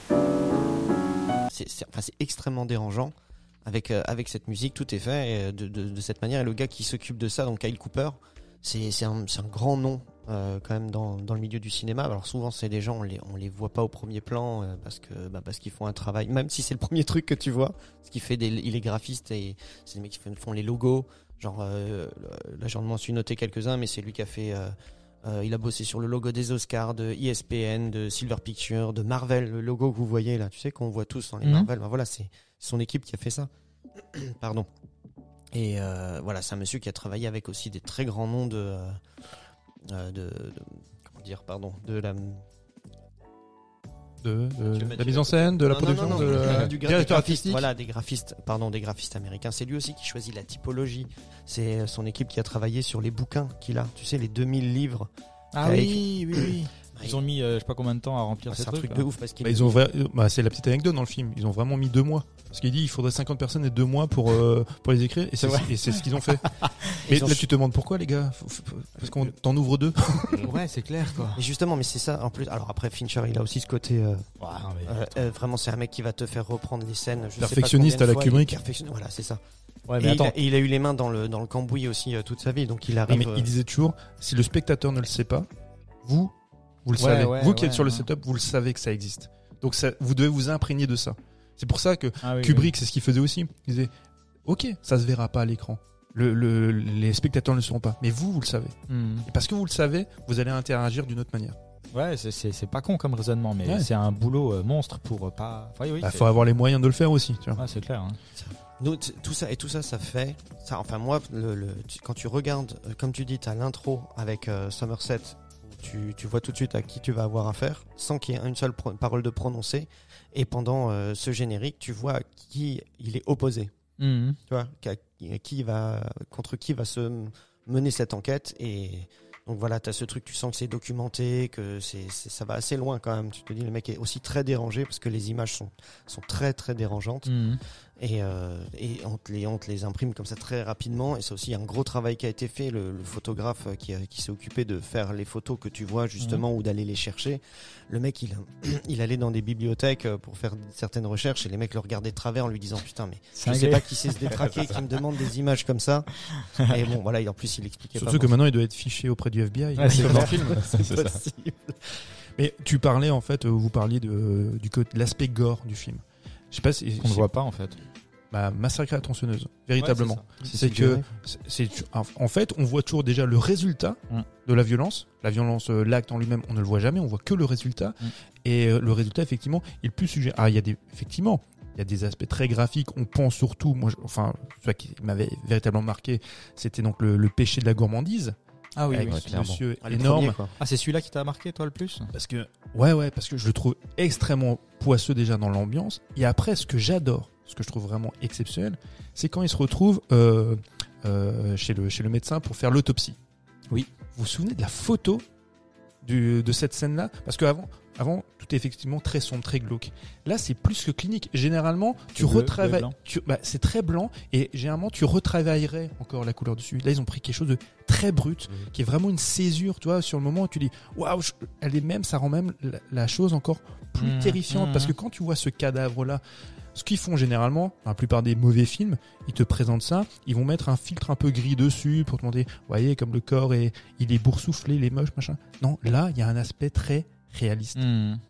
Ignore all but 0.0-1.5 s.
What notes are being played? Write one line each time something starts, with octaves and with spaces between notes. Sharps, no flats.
D2 C#3 F#3 B3 D4 D5
E2 C#3 E3 A3
G2 F#3 C#4
B2 F#5